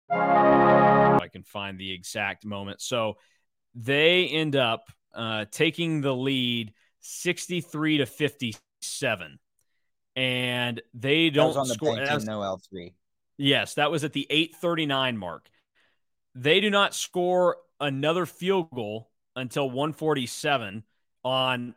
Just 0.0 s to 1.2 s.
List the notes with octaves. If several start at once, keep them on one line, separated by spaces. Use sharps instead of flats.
C#3 F3 G#3 C#4 F5
D#5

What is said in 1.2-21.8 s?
I can find the exact moment. So they end up uh, taking the lead 63 to 57. And they don't the score. bank no L three. Yes, that was at the 839 mark. They do not score another field goal until 147 on